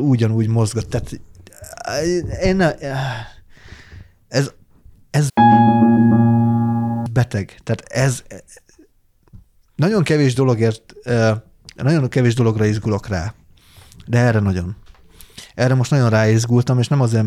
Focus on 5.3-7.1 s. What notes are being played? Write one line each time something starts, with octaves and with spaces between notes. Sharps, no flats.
A#2 G#5
A#2
A#2
A#2
A#2
A#2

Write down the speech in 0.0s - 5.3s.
ugyanúgy mozgott. Tehát én ne, ez, ez